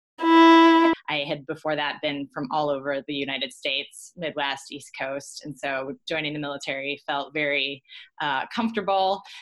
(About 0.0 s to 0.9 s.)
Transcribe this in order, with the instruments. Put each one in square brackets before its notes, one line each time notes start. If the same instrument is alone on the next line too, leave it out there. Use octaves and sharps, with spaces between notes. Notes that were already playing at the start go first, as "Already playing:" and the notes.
[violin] E4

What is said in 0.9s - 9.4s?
I had before that been from all over the United States, Midwest, East Coast. And so, joining the military felt very uh, comfortable